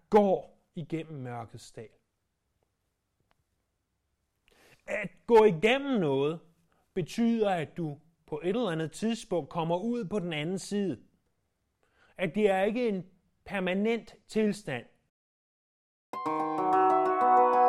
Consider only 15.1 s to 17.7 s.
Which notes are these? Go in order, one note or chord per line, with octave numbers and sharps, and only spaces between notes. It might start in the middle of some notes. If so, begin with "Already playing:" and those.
C6
D#3
G5
F#3
F#3
E5
F#4
B3
B4
G#5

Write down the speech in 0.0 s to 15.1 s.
går igennem mørkets dal. At gå igennem noget betyder, at du på et eller andet tidspunkt kommer ud på den anden side. At det er ikke en permanent tilstand.